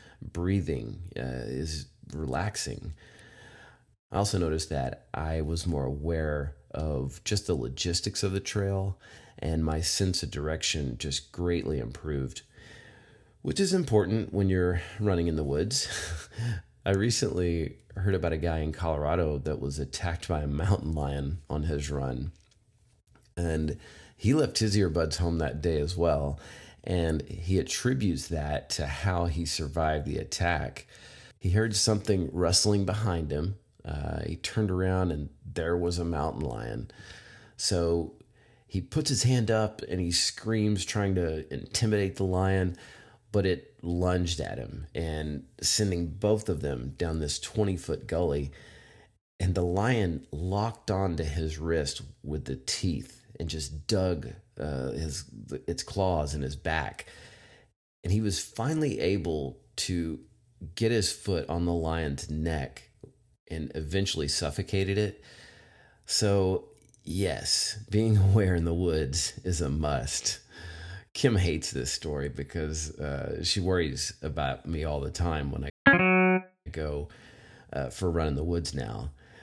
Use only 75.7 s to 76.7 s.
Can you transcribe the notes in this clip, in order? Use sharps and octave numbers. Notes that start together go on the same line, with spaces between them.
C#4
F3
F#3